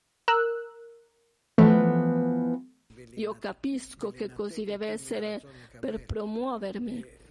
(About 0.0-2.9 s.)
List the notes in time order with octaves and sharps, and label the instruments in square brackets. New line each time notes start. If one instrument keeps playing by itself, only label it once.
[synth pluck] A#4 E6 F#6
[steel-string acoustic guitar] E3 F3 B3 [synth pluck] A3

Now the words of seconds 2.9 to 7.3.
Io capisco che così deve essere per promuovermi,